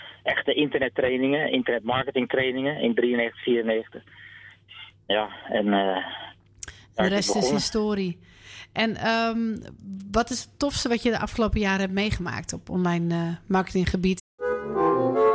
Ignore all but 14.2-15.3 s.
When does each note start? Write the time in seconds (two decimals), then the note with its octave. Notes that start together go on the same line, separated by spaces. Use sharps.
14.41 D2 G#4 B4
14.57 D2
14.75 E3 A#3 F4 G4
14.92 B2 C4
15.15 A4 C#5 F5